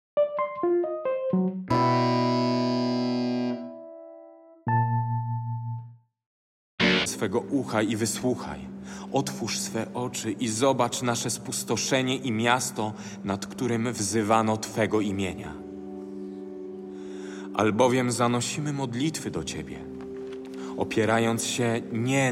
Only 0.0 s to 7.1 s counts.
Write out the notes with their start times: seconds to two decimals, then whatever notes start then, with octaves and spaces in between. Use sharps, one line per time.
0.17 D5
0.39 C6
0.63 F4
0.84 D#5
1.05 C5
1.33 F#3
1.70 B2 E4 D5 G5
4.67 A#2 A5
6.80 D2 F#3 A#3 D4